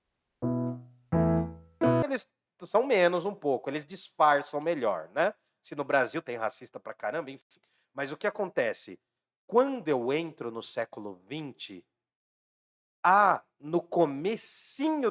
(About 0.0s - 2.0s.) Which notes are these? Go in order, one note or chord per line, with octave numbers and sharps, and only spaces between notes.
B2 B3 E4
E2 E3 A3 E4
B2 B3 E4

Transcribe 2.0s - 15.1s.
eles são menos um pouco, eles disfarçam melhor, né? Se no Brasil tem racista pra caramba, enfim. Mas o que acontece? Quando eu entro no século XX, há no comecinho